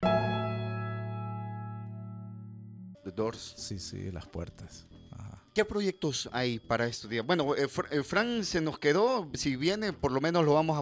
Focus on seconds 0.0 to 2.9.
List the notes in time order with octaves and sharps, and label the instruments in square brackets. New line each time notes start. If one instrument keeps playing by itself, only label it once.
[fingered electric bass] A2 F#3 [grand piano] E5 G#5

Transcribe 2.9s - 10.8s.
The Doors. Sí, sí, las puertas. ¿Qué proyectos hay para estos días? Bueno, eh, eh, Fran se nos quedó, si viene, por lo menos lo vamos a